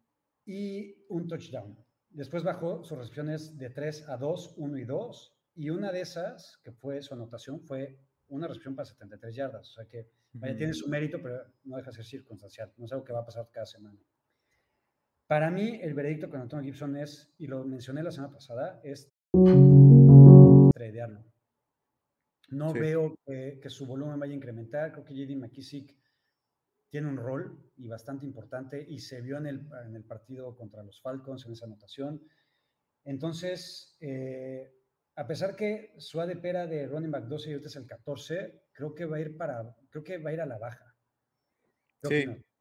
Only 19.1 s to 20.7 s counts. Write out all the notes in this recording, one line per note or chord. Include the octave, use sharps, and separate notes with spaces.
F#3
C#3
C#3
A#3
C#3
F#3
C#3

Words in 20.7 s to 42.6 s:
tradearlo. No Sí. veo que, que su volumen vaya a incrementar. Creo que JD McKissick tiene un rol y bastante importante y se vio en el, en el partido contra los Falcons en esa anotación. Entonces, eh, a pesar que su ADP era de running back 12 y ahorita es el 14, creo que va a ir para, creo que va a ir a la baja. ¿Qué